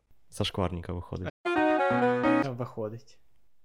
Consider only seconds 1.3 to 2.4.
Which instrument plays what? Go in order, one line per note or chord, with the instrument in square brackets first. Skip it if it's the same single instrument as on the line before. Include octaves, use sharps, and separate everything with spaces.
[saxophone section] F4
[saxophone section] D#4 [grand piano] F#4
[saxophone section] C#4
[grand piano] B2
[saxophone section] B3
[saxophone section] C#4 [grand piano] D#4